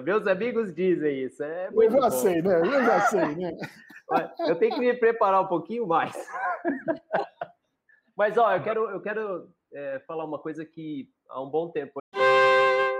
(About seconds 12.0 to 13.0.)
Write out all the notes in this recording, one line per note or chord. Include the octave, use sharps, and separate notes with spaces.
G4 C5